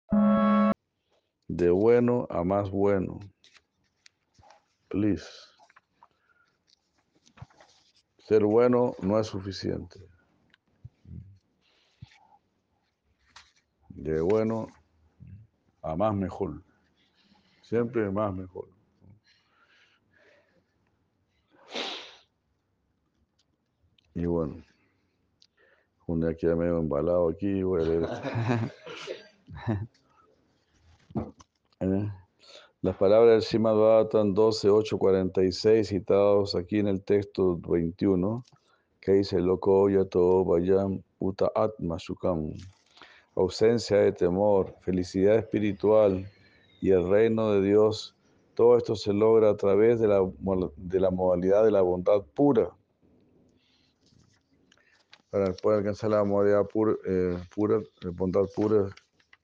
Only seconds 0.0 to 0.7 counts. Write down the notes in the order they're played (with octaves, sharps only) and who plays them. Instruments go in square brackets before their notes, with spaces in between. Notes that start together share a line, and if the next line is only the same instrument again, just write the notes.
[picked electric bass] G#3 [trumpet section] C#5 E5
[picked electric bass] G#3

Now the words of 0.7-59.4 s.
de bueno a más bueno. Please. Ser bueno no es suficiente. de bueno a más mejor. Siempre más mejor. Y bueno, un día queda medio embalado aquí, voy a leer. ¿Eh? Las palabras del Srimad Bhagavatam 12, 8, 46, citados aquí en el texto 21, que dice, Loco yato vayam uta atma shukam ausencia de temor, felicidad espiritual y el reino de Dios, todo esto se logra a través de la, de la modalidad de la bondad pura. Para poder alcanzar la modalidad pura, eh, pura la bondad pura,